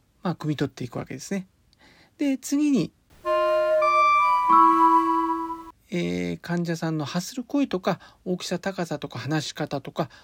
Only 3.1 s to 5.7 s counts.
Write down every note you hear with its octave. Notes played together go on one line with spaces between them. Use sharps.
F4 D#5
D6
B5
E4 C#6 E6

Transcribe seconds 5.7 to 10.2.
えー患者さんの発する声とか、大きさ、高さとか、話し方とか、